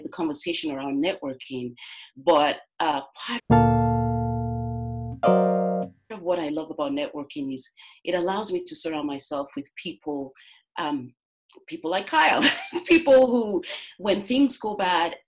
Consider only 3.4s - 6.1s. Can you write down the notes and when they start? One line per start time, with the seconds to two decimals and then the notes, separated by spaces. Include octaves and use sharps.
3.50 D2 A#2 A#3 A4 F5 A5
5.23 F#3 A#4 C5 D5 D#5 F5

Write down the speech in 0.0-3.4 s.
the conversation around networking, but uh, part